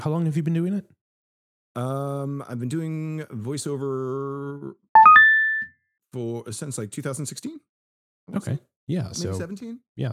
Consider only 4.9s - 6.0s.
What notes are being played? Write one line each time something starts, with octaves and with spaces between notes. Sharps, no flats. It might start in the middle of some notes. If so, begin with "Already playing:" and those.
A5
D#6
A6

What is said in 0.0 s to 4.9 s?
How long have you been doing it? um i've been doing voiceover